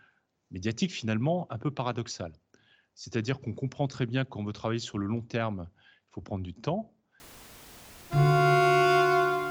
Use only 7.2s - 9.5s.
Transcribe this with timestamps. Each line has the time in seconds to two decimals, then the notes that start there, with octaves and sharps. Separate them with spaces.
8.12 D3 D4 F4 F#4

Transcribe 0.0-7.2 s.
médiatique finalement un peu paradoxal. C'est-à-dire qu'on comprend très bien qu'on veut travailler sur le long terme, il faut prendre du temps,